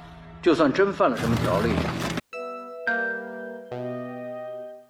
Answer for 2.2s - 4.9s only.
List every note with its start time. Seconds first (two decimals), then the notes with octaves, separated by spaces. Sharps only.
2.33 G3 B3 B4 E5 E6
2.87 G3 A#3 G6
3.71 B2 G4 D#5